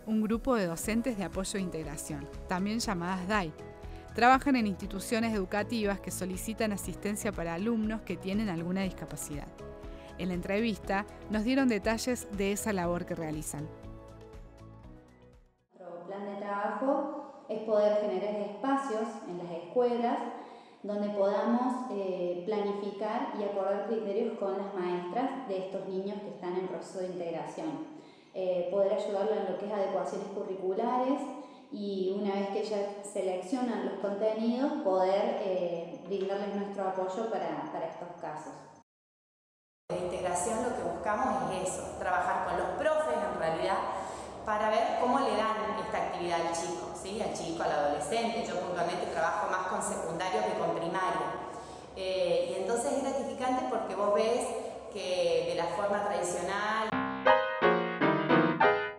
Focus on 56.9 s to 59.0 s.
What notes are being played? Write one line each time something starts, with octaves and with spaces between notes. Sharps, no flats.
C2
B4 C5 D#5 G#5 A#5 B5
F3 A#3 F#4 G#4 C#5
D3 D#3 G3 D#4 E4
D#3 F3 F#3 A#3 B3 E4
G#4 B4 D#5 F5 G5 A5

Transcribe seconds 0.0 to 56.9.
un grupo de docentes de apoyo e integración, también llamadas DAI Trabajan en instituciones educativas que solicitan asistencia para alumnos que tienen alguna discapacidad. En la entrevista nos dieron detalles de esa labor que realizan. Es poder generar espacios en las escuelas donde podamos eh, planificar y acordar criterios con las maestras de estos niños que están en proceso de integración. Eh, poder ayudarlos en lo que es adecuaciones curriculares, y una vez que ya seleccionan los contenidos, poder eh, brindarles nuestro apoyo para, para estos casos. De integración lo que buscamos es eso, trabajar con los profes en realidad para ver cómo le dan esta actividad al chico, ¿sí? al chico, al adolescente. Yo puntualmente trabajo más con secundario que con primario. Eh, y entonces es gratificante porque vos ves que de la forma tradicional